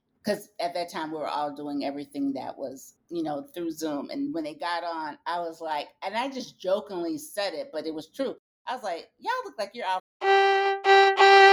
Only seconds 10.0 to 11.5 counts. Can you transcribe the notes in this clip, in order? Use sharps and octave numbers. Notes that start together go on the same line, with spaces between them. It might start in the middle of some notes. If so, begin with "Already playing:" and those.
G4
G4
G4